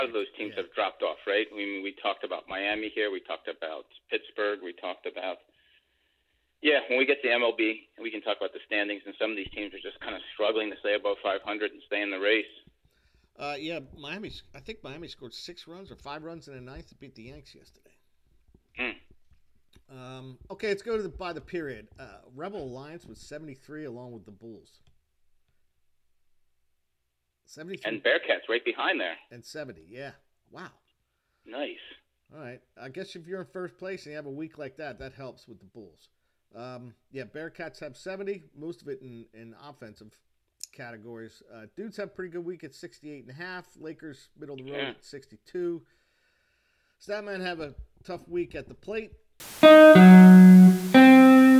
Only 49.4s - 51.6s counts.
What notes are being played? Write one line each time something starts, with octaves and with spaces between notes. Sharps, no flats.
D#4
F#3
C4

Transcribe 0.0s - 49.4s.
of those teams Yeah. have dropped off, right? I mean, we talked about Miami here. We talked about Pittsburgh. We talked about. Yeah, when we get to MLB, we can talk about the standings, and some of these teams are just kind of struggling to stay above 500 and stay in the race. Uh, yeah, Miami. I think Miami scored six runs or five runs in the ninth to beat the Yanks yesterday. Hmm. Um, okay, let's go to the by the period. Uh, Rebel Alliance was seventy three, along with the Bulls. Seventy And Bearcats right behind there. and seventy. Yeah. Wow. Nice. All right. I guess if you're in first place and you have a week like that, that helps with the Bulls. Um, yeah, Bearcats have 70, most of it in, in offensive categories. Uh, dudes have a pretty good week at 68 and a half. Lakers middle of the road Yeah. at 62. Statman have a tough week at the plate,